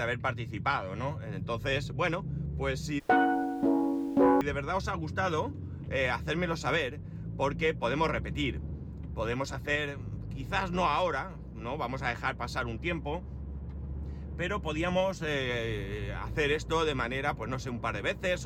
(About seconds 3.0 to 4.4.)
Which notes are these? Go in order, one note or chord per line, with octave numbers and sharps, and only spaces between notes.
C#4 E4 A#4 F#5
C#4 E4 A#4
C#4 F#4 B4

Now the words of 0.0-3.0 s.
haber participado, ¿no? Entonces, bueno, pues si